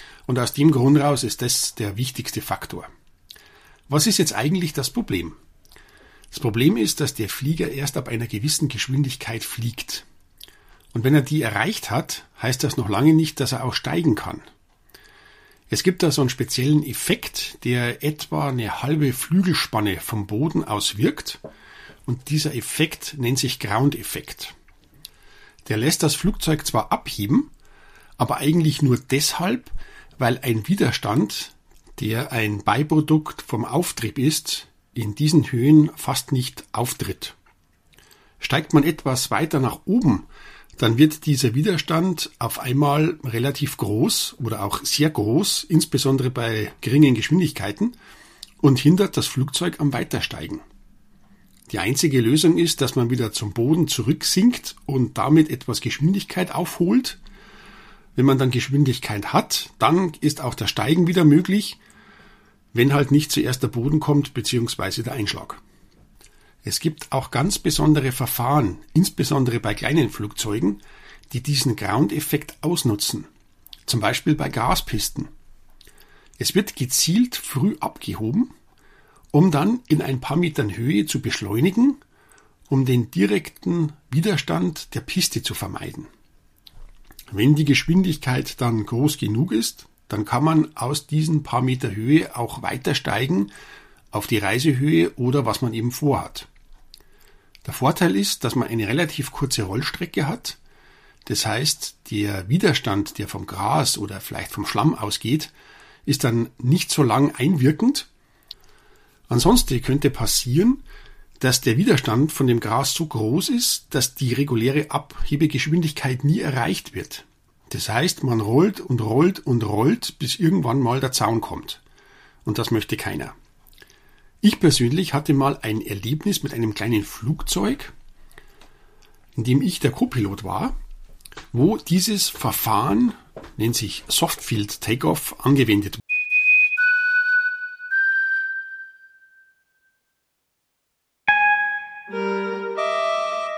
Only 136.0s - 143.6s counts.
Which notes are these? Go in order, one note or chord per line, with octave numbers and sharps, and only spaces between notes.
D#7
D#7
F#6
G6
G#5
G3 A#4
D#5 E5 D6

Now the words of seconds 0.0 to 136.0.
Und aus dem Grund raus ist das der wichtigste Faktor. Was ist jetzt eigentlich das Problem? Das Problem ist, dass der Flieger erst ab einer gewissen Geschwindigkeit fliegt. Und wenn er die erreicht hat, heißt das noch lange nicht, dass er auch steigen kann. Es gibt da so einen speziellen Effekt, der etwa eine halbe Flügelspanne vom Boden aus wirkt. Und dieser Effekt nennt sich Ground-Effekt. Der lässt das Flugzeug zwar abheben, aber eigentlich nur deshalb, weil ein Widerstand, der ein Beiprodukt vom Auftrieb ist, in diesen Höhen fast nicht auftritt. Steigt man etwas weiter nach oben, dann wird dieser Widerstand auf einmal relativ groß oder auch sehr groß, insbesondere bei geringen Geschwindigkeiten, und hindert das Flugzeug am Weitersteigen. Die einzige Lösung ist, dass man wieder zum Boden zurücksinkt und damit etwas Geschwindigkeit aufholt. Wenn man dann Geschwindigkeit hat, dann ist auch das Steigen wieder möglich, wenn halt nicht zuerst der Boden kommt bzw. der Einschlag. Es gibt auch ganz besondere Verfahren, insbesondere bei kleinen Flugzeugen, die diesen Ground-Effekt ausnutzen. Zum Beispiel bei Gaspisten. Es wird gezielt früh abgehoben, um dann in ein paar Metern Höhe zu beschleunigen, um den direkten Widerstand der Piste zu vermeiden. Wenn die Geschwindigkeit dann groß genug ist, dann kann man aus diesen paar Meter Höhe auch weiter steigen auf die Reisehöhe oder was man eben vorhat. Der Vorteil ist, dass man eine relativ kurze Rollstrecke hat. Das heißt, der Widerstand, der vom Gras oder vielleicht vom Schlamm ausgeht, ist dann nicht so lang einwirkend. Ansonsten könnte passieren, dass der Widerstand von dem Gras so groß ist, dass die reguläre Abhebegeschwindigkeit nie erreicht wird. Das heißt, man rollt und rollt und rollt, bis irgendwann mal der Zaun kommt. Und das möchte keiner. Ich persönlich hatte mal ein Erlebnis mit einem kleinen Flugzeug, in dem ich der Copilot war, wo dieses Verfahren, nennt sich Softfield Takeoff, angewendet